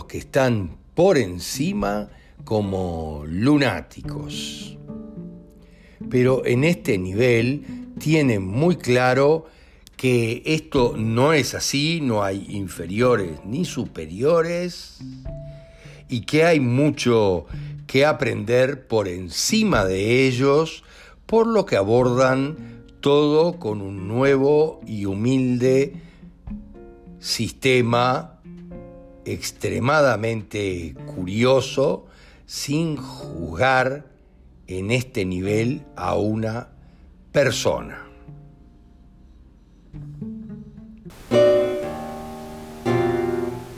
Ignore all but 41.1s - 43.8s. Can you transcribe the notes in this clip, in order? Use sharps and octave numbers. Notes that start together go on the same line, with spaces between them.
C4 D#4 F#4 C5 D5
D#2
F2 B2 D#3 C4 F4 G4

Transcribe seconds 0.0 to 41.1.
que están por encima como lunáticos. Pero en este nivel tienen muy claro que esto no es así, no hay inferiores ni superiores y que hay mucho que aprender por encima de ellos, por lo que abordan todo con un nuevo y humilde sistema extremadamente curioso, sin juzgar en este nivel a una persona.